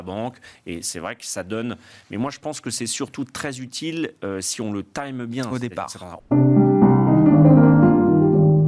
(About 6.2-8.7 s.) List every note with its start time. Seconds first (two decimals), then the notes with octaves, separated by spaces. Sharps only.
6.31 C3 D4
6.56 G3
6.81 C2
7.07 D#3 D#4
7.26 D4
7.32 G#1
7.44 C4
7.57 A#3
7.63 D4
7.82 G2 F4
8.07 D#3
8.20 G4
8.33 G#1